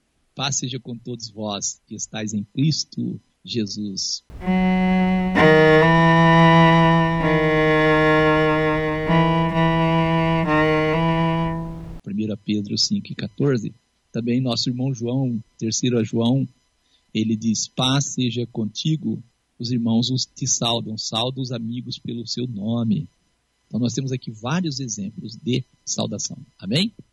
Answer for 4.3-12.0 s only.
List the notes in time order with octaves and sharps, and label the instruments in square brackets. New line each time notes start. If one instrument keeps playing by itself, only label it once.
[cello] F#3
D#3
E3
D#3
E3
E3
D#3
E3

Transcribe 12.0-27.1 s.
1 Pedro 5 e 14. Também nosso irmão João, terceiro a João, ele diz, paz seja contigo, os irmãos os te saudam, saudam os amigos pelo seu nome. Então nós temos aqui vários exemplos de saudação. Amém?